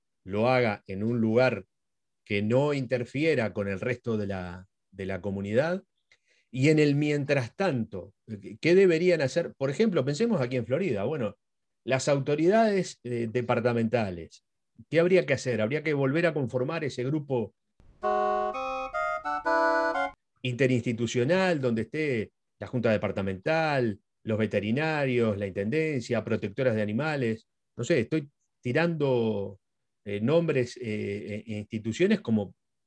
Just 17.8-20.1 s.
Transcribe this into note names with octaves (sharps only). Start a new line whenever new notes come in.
G#3 F#4
C4 C#6 D#6
D#5 F5
D4 F#5 E6
D4 E4 B4
C#4 F5 F#5 C6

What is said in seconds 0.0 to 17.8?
lo haga en un lugar que no interfiera con el resto de la, comunidad. Y en el mientras tanto, ¿qué deberían hacer? Por ejemplo, pensemos aquí en Florida. Bueno, las autoridades eh, departamentales, ¿qué habría que hacer? Habría que volver a conformar ese grupo